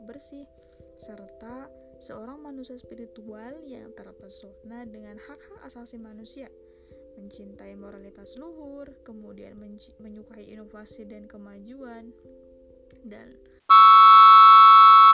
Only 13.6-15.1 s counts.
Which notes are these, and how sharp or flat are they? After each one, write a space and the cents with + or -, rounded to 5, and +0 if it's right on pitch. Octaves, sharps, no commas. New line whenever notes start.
C#6 +10 E6 +0